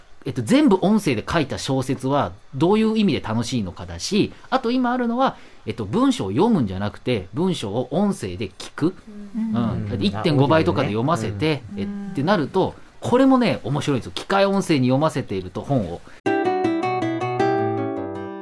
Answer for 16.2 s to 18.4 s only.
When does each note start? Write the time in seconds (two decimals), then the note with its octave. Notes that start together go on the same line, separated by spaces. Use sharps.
16.26 D4 E4 G4
16.45 G3 F#4
16.64 G3 E4
16.82 B2 F#4
17.02 B2 E4
17.20 B2 F#4
17.39 G3 E4 G4
17.58 A2
17.77 C#4
17.97 G2
18.15 G3